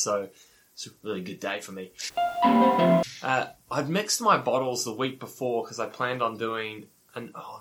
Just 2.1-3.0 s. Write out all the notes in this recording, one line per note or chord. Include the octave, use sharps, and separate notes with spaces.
F5
G3 A#3 C4 A5 B5
C5 F#5
F3 F4 C5 E5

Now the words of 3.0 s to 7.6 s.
Uh, I'd mixed my bottles the week before because I planned on doing an oh